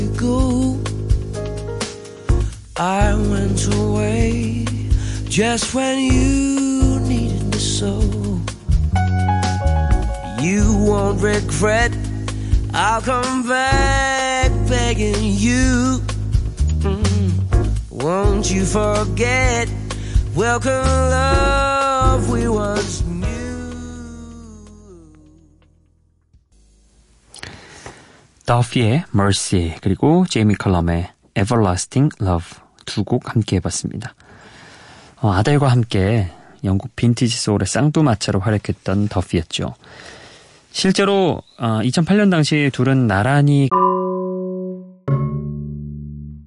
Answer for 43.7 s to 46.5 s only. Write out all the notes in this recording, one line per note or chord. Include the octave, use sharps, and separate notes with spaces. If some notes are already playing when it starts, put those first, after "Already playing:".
F#3 B5 C6 D6
D2 C#3 G4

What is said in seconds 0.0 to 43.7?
go. I went away just when you needed me so. You won't regret, I'll come back begging you. Mm, won't you forget? Welcome, love we once 더피의 Mercy 그리고 제이미 컬럼의 Everlasting Love 두곡 함께 해봤습니다. 어, 아델과 함께 영국 빈티지 소울의 쌍두마차로 활약했던 더피였죠. 실제로 어, 2008년 당시 둘은 나란히